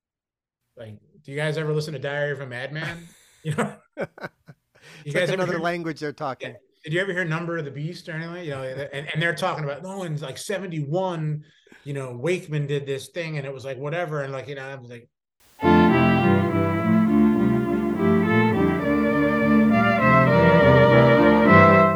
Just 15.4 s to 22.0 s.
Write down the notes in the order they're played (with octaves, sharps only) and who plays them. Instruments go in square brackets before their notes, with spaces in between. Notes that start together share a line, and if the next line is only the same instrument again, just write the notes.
[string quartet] F2 D3 A3 F4 A4
F2 C3 F3 A3 E4 G4
G2 E3 G3 F4
G2 E3 G3 E4
A2 F3 A3
D2 D3 A3 F4
D2 C3 G3
D2 D3 G3
G2 F3 A3 E4 G4
A#2 A3 F4 A4
F2 D3 G3 E4 G4
D2 D3 A3 A#4 D5
D2 D3 A3
D2 D3 A3
A#2 G3 D5 F5
D2 C3 F3 A3 C5 E5
F2 E3 G3 A#4 D5
E2 C3 G3
D2 C3 E3
D2 D3 F3
G2 E3 G3 C5 E5